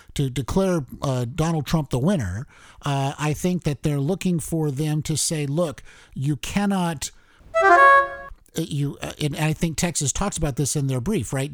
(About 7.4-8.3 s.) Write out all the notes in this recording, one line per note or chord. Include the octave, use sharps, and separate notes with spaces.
E5
G4
F4
C#5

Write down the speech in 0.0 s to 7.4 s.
to declare uh, Donald Trump the winner. Uh, I think that they're looking for them to say, look, you cannot.